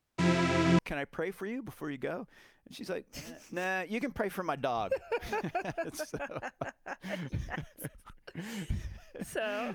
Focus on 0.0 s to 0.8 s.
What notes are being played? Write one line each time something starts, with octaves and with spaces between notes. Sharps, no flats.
F2 C3 F3 E4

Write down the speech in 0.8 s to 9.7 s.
can I pray for you before you go? And she's like, Nah, you can pray for my dog. so, So